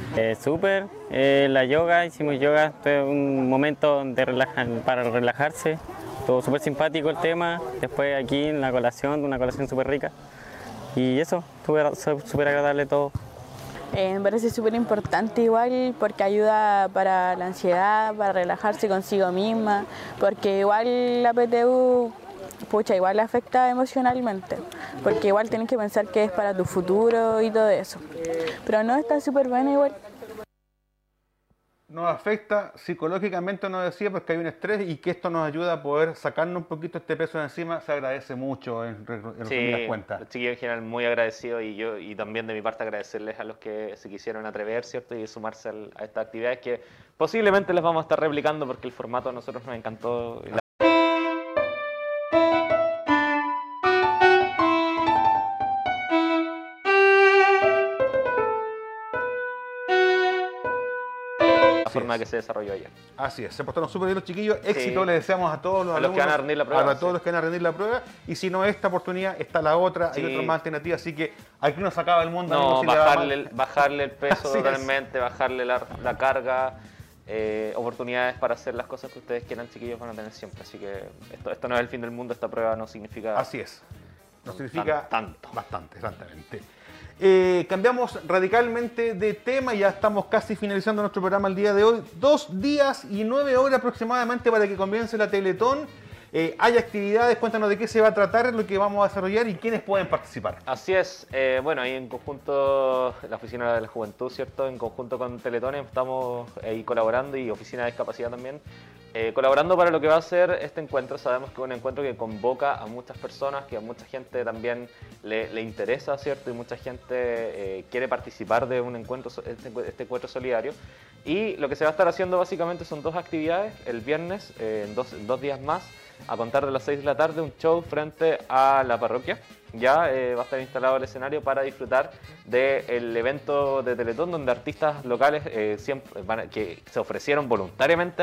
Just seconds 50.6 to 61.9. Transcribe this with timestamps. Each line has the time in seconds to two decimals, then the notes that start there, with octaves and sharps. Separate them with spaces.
50.81 E4 C5
51.57 D5
52.33 E4 E5
52.52 F#5
52.70 E5
53.07 D4 B5
53.84 F#4 D6
54.02 A5
54.21 F#4 G5
54.41 F#5
54.59 E4 C6
54.97 B5
55.07 A5
55.16 G5
55.25 A5
55.35 G5
55.60 G5
55.86 F#5
56.10 E4
56.86 G4
57.62 E5
58.00 C5
58.14 C5
58.25 B4
58.38 A4
59.13 B4
59.89 F#4
60.64 B4
61.40 E4 D5
61.48 C5
61.55 B4
61.62 C5